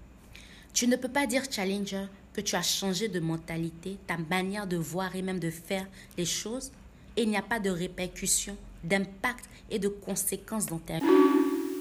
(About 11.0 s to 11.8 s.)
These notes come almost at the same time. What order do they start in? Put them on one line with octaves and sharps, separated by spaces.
C#4 E4 D4 F#4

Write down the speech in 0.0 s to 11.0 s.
Tu ne peux pas dire, Challenger, que tu as changé de mentalité, ta manière de voir et même de faire les choses, et il n'y a pas de répercussions, d'impact et de conséquences dans ta